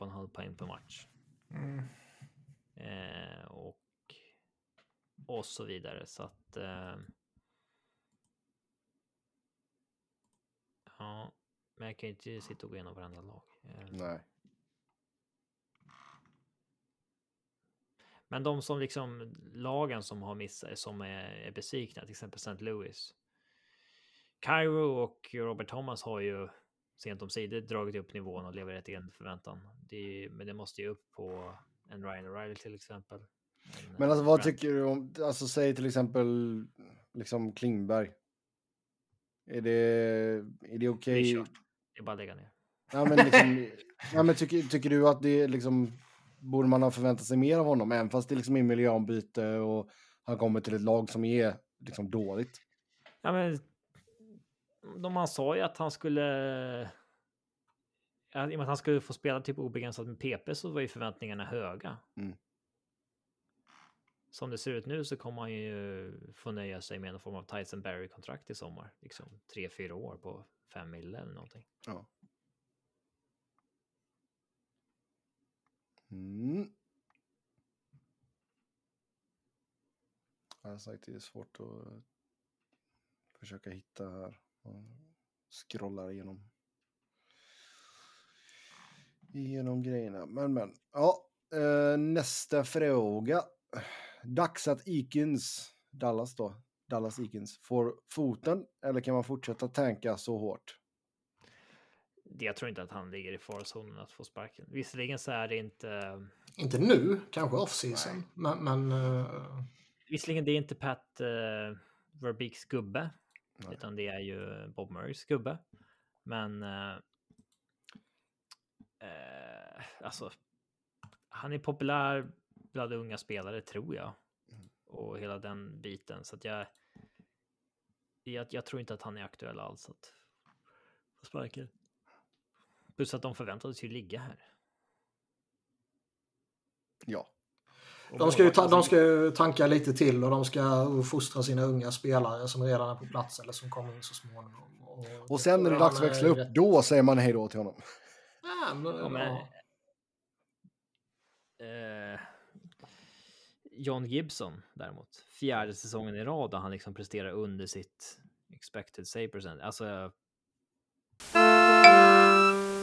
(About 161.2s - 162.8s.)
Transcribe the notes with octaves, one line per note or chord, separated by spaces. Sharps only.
A3 F4 E6
G3 F5